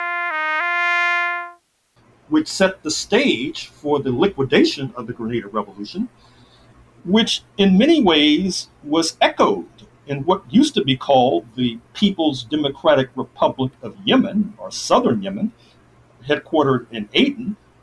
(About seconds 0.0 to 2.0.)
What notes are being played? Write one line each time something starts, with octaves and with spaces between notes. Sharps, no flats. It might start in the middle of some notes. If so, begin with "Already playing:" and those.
Already playing: F4
D#4
F4